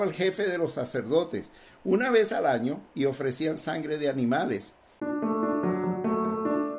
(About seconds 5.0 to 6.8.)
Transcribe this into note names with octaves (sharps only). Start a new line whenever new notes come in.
D4
A3
D4
F#3
F#3
A3
A3
D4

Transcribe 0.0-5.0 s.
el jefe de los sacerdotes una vez al año y ofrecían sangre de animales